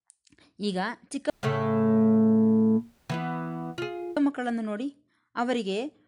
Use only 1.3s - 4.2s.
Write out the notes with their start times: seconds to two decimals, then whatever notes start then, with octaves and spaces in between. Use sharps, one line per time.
1.43 A2 C#3 A3
3.10 E3 B3 E4
3.78 F4 G#4